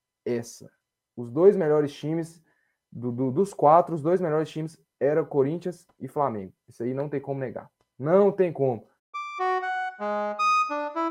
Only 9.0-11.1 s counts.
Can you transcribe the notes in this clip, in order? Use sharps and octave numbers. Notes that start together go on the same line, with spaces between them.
D6
F#4
F#5
G#3
D#6
D4
E4